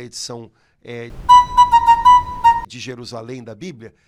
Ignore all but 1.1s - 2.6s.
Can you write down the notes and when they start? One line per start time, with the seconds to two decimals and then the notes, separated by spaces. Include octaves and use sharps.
1.29 B5
1.57 B5
1.72 A#5
1.87 A#5
2.05 B5
2.44 A#5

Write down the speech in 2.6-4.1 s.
de Jerusalém da Bíblia,